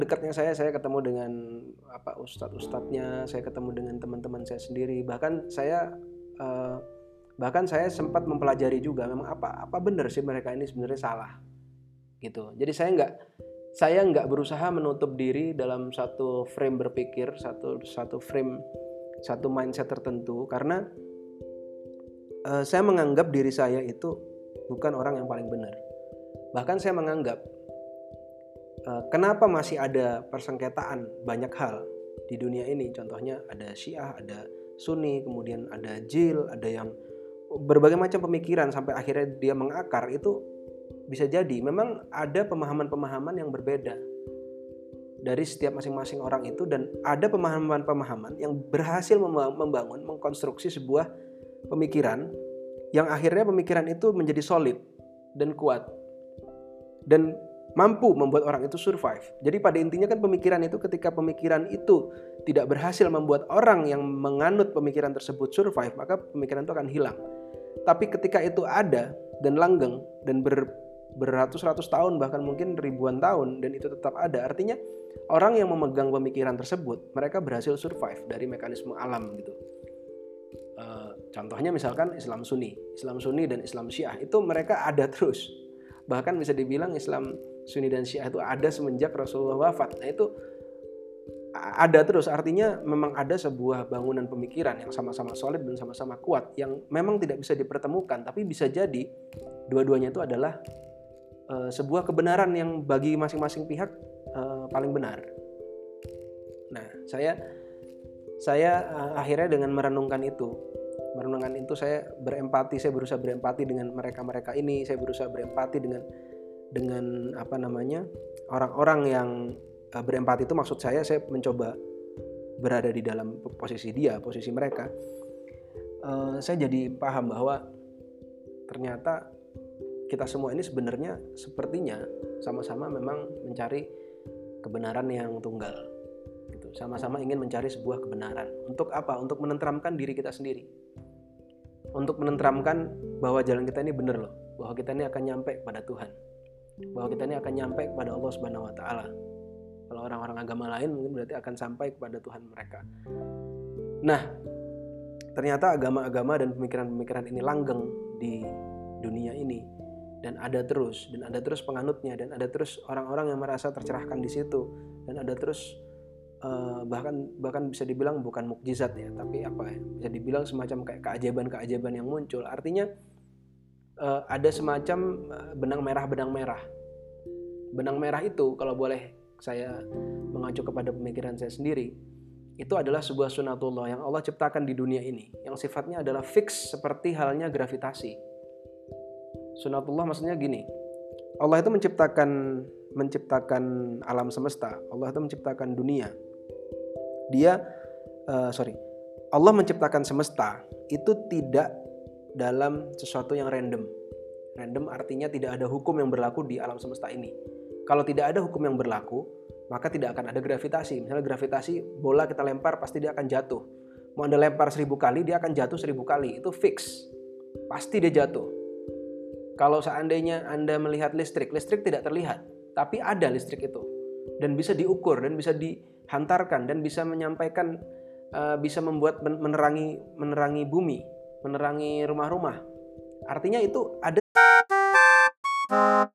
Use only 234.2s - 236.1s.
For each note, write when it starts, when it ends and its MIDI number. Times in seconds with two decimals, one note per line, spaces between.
234.36 234.60 70
234.36 234.60 78
234.36 234.60 79
234.71 234.94 67
234.94 235.27 72
234.94 235.27 81
234.94 235.27 86
235.45 235.64 85
235.71 236.02 56
235.71 236.02 60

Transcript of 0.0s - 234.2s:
dekatnya saya, saya ketemu dengan apa ustadz-ustadznya, saya ketemu dengan teman-teman saya sendiri. Bahkan saya uh, bahkan saya sempat mempelajari juga memang apa apa benar sih mereka ini sebenarnya salah gitu. Jadi saya nggak saya nggak berusaha menutup diri dalam satu frame berpikir, satu satu frame, satu mindset tertentu karena uh, saya menganggap diri saya itu bukan orang yang paling benar. Bahkan saya menganggap uh, kenapa masih ada persengketaan banyak hal di dunia ini. Contohnya ada Syiah, ada Sunni, kemudian ada Jil, ada yang berbagai macam pemikiran sampai akhirnya dia mengakar itu bisa jadi memang ada pemahaman-pemahaman yang berbeda dari setiap masing-masing orang itu dan ada pemahaman-pemahaman yang berhasil membangun mengkonstruksi sebuah pemikiran yang akhirnya pemikiran itu menjadi solid dan kuat dan mampu membuat orang itu survive. Jadi pada intinya kan pemikiran itu ketika pemikiran itu tidak berhasil membuat orang yang menganut pemikiran tersebut survive, maka pemikiran itu akan hilang. Tapi ketika itu ada dan langgeng dan ber, beratus-ratus tahun bahkan mungkin ribuan tahun dan itu tetap ada. Artinya orang yang memegang pemikiran tersebut mereka berhasil survive dari mekanisme alam gitu. Uh, contohnya misalkan Islam Sunni, Islam Sunni dan Islam Syiah itu mereka ada terus. Bahkan bisa dibilang Islam Sunni dan Syiah itu ada semenjak Rasulullah wafat. Nah itu ada terus artinya memang ada sebuah bangunan pemikiran yang sama-sama solid dan sama-sama kuat yang memang tidak bisa dipertemukan tapi bisa jadi dua-duanya itu adalah uh, sebuah kebenaran yang bagi masing-masing pihak uh, paling benar. Nah, saya saya uh, akhirnya dengan merenungkan itu, merenungkan itu saya berempati, saya berusaha berempati dengan mereka-mereka ini, saya berusaha berempati dengan dengan apa namanya orang-orang yang berempati itu maksud saya saya mencoba berada di dalam posisi dia, posisi mereka. Uh, saya jadi paham bahwa ternyata kita semua ini sebenarnya sepertinya sama-sama memang mencari kebenaran yang tunggal. Gitu. Sama-sama ingin mencari sebuah kebenaran. Untuk apa? Untuk menenteramkan diri kita sendiri. Untuk menenteramkan bahwa jalan kita ini benar loh, bahwa kita ini akan nyampe kepada Tuhan. Bahwa kita ini akan nyampe kepada Allah Subhanahu wa taala. Kalau orang-orang agama lain mungkin berarti akan sampai kepada Tuhan mereka. Nah, ternyata agama-agama dan pemikiran-pemikiran ini langgeng di dunia ini. Dan ada terus dan ada terus penganutnya dan ada terus orang-orang yang merasa tercerahkan di situ. Dan ada terus uh, bahkan bahkan bisa dibilang bukan mukjizat ya tapi apa ya bisa dibilang semacam kayak keajaiban-keajaiban yang muncul. Artinya uh, ada semacam uh, benang merah benang merah. Benang merah itu kalau boleh saya mengacu kepada pemikiran saya sendiri itu adalah sebuah sunatullah yang Allah ciptakan di dunia ini yang sifatnya adalah fix seperti halnya gravitasi Sunatullah maksudnya gini. Allah itu menciptakan menciptakan alam semesta. Allah itu menciptakan dunia. Dia uh, sorry. Allah menciptakan semesta itu tidak dalam sesuatu yang random. Random artinya tidak ada hukum yang berlaku di alam semesta ini. Kalau tidak ada hukum yang berlaku, maka tidak akan ada gravitasi. Misalnya gravitasi, bola kita lempar pasti dia akan jatuh. Mau anda lempar seribu kali, dia akan jatuh seribu kali. Itu fix. Pasti dia jatuh. Kalau seandainya Anda melihat listrik, listrik tidak terlihat, tapi ada listrik itu dan bisa diukur dan bisa dihantarkan dan bisa menyampaikan uh, bisa membuat menerangi menerangi bumi, menerangi rumah-rumah. Artinya itu ada